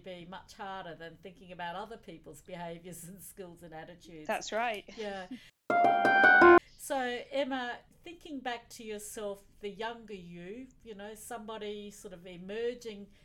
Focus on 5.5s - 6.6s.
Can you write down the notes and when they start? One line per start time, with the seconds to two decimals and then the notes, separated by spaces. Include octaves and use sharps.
5.70 F5
5.84 G5
6.05 G5
6.24 F#5
6.41 F4